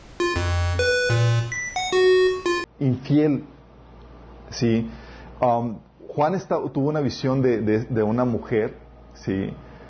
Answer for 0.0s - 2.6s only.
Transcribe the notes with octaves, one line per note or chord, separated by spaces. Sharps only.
F4
F2
B4
A#2
B6
F#5
F#4
F4